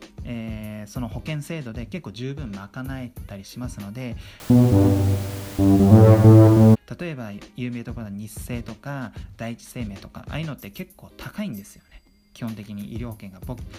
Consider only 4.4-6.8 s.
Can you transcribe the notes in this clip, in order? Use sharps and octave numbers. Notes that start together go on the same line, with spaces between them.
B2
G2
G2
G2
A2
A2
A2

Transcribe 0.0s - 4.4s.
えー、その保険制度で結構十分賄えたりしますので